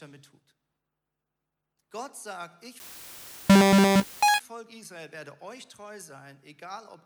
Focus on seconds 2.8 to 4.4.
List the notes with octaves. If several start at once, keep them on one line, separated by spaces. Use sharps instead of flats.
G3
G#5